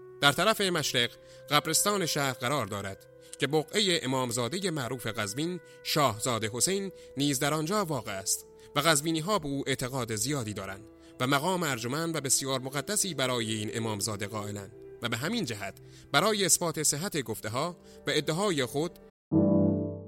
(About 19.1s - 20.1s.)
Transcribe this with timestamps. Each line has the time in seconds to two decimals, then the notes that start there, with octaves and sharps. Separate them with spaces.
19.31 G2 E3 A3 D4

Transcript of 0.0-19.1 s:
در طرف مشرق قبرستان شهر قرار دارد که بقعه امامزاده معروف قزوین شاهزاده حسین نیز در آنجا واقع است و قزوینی ها به او اعتقاد زیادی دارند و مقام ارجمند و بسیار مقدسی برای این امامزاده قائلند و به همین جهت برای اثبات صحت گفته ها و ادعای خود